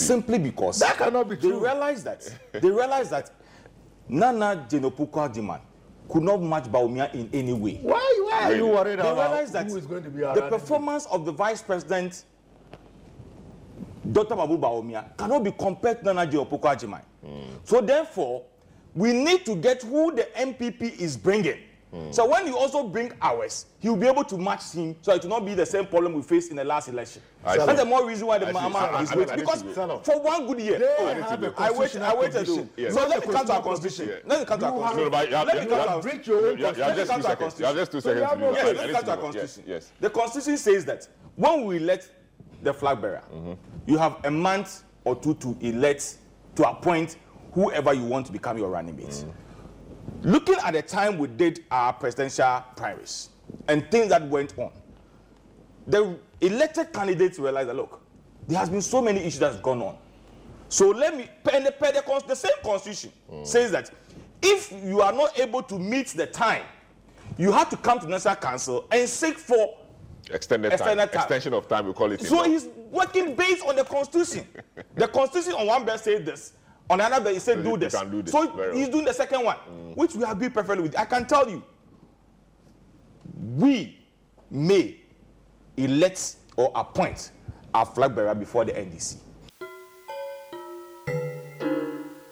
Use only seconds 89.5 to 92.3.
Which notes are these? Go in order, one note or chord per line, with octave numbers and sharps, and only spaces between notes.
F#4
C#5 A5
F4
D3 D#3 B4 B6 C7
D4 D#4 F4 F#4 A#4 C5